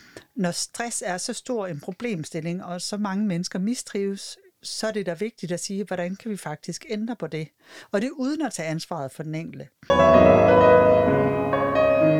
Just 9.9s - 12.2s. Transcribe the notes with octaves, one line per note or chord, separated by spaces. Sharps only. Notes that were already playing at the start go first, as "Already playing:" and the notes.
Already playing: E2 D#3 F#3 B4 C#5
E5
G#1 G#2 F#3 A#3 D#5
E5
E5
B4
D#5
C#2 C#3 G#3
C#5
D#5
D#3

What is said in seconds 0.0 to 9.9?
når stress er så stor en problemstilling, og så mange mennesker mistrives, så er det da vigtigt at sige, hvordan kan vi faktisk ændre på det? Og det er uden at tage ansvaret for den enkelte.